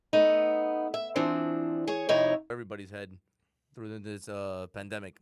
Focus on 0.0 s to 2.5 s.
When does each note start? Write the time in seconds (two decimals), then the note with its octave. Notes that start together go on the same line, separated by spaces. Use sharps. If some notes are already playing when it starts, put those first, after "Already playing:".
0.13 A3 B3 D#4
0.94 E5
1.16 E3 F3 C4 D4
1.87 G#4 C#5
2.09 F2 C3 D#4 E4 C#5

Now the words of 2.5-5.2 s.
everybody's head through this uh, pandemic